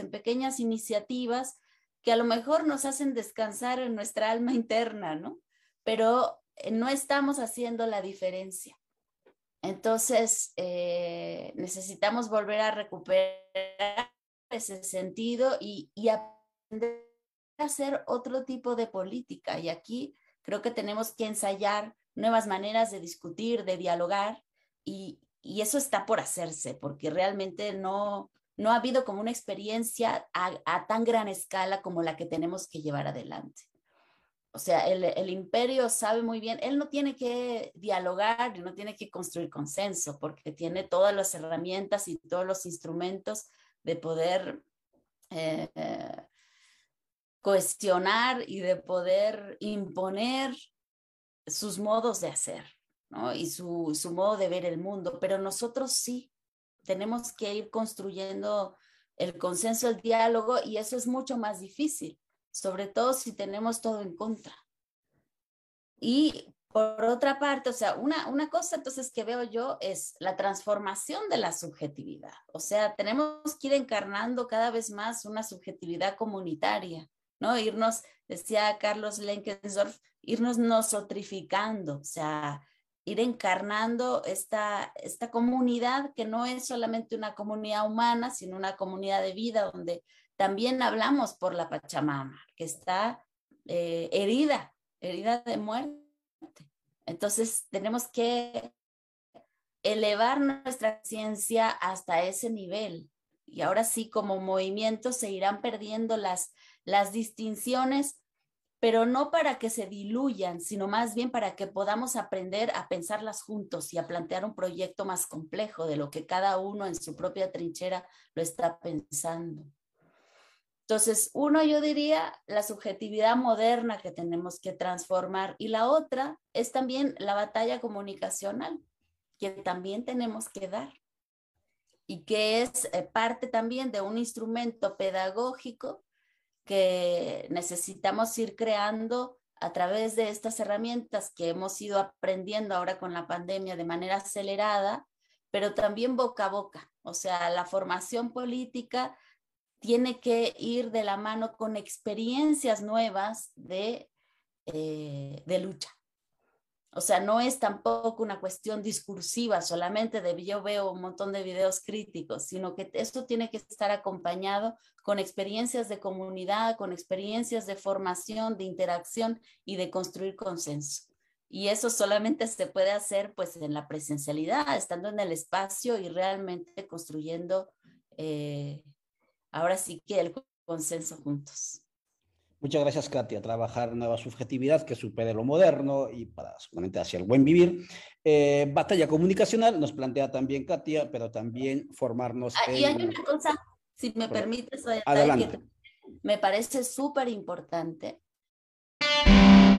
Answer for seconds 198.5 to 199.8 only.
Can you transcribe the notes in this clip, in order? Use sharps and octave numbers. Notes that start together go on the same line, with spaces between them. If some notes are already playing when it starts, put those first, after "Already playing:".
D4
G2 C3 G3